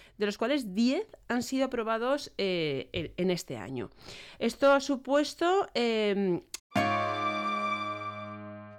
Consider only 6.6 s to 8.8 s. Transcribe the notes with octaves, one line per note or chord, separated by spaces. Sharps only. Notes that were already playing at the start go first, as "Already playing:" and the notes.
G#2 F4 C#5 C#6 D6